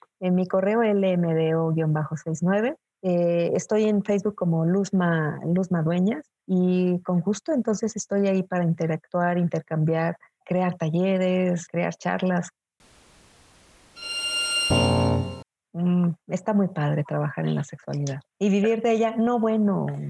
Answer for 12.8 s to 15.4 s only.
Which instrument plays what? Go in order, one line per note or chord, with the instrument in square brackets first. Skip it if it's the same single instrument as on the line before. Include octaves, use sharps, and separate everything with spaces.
[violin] F6 F7
[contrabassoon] A#1 [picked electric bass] F#2 C3